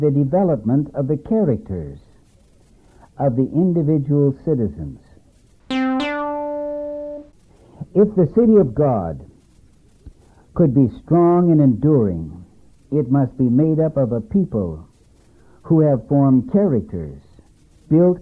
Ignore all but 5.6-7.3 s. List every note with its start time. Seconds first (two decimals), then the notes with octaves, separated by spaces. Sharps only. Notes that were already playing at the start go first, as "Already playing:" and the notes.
5.70 C4
6.00 D4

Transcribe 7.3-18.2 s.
If the city of God could be strong and enduring, it must be made up of a people who have formed characters built